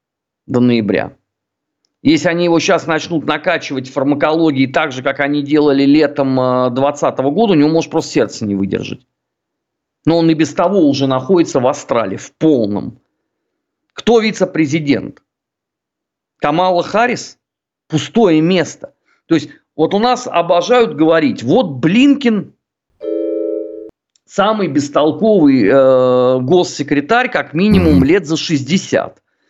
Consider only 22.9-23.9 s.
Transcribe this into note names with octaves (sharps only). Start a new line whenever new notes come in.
E4 G#4 A4 C5 D5